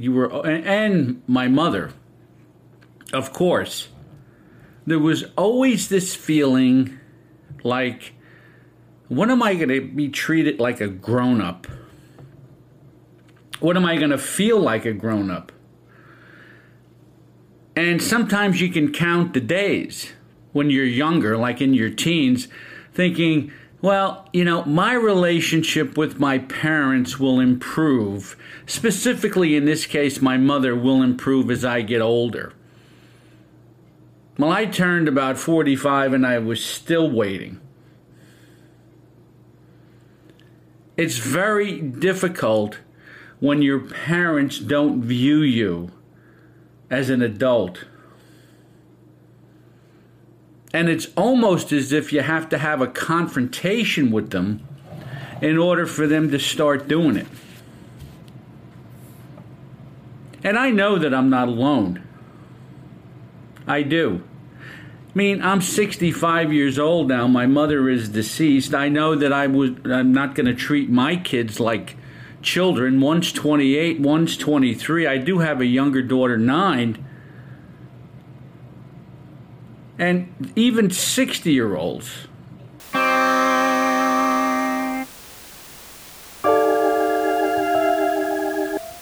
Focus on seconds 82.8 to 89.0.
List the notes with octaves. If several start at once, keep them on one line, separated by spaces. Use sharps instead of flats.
F#3 C4 D#4 D6
D#4 G4 A4 D5 F5 G#5 D6
E5